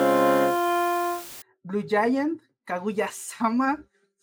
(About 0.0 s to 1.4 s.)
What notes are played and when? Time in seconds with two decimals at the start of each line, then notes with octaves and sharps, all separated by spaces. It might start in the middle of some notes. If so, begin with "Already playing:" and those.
Already playing: C#3 G#3 C4 F4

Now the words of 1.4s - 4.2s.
Blue Giant, Kaguya Sama,